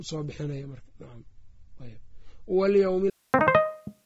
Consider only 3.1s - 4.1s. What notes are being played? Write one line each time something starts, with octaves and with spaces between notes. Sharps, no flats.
C4
D#4
C5
D#5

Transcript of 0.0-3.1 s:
u soo bixinayo marka. Nacam walyowmi